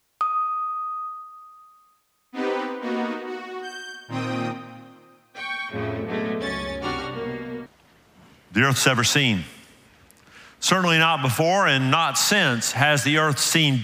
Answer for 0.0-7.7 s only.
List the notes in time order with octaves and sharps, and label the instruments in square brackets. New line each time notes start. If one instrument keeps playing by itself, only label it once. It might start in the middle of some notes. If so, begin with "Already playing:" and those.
[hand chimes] D#6
[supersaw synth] B3 C4 D#4 G4 B4
A#3 B3 D#4 F#4
F#4
G6
A#2 D#3 C4 G5 D#6
[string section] G5 C#6
F2 A2 C#3 A3
B2 D3 F#3 G#3 A3
C#2 F#2 C#4 A6
C2 G3 D4 F#4 F6
B2 A#3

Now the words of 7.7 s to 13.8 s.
the earth's ever seen. Certainly not before and not since has the earth seen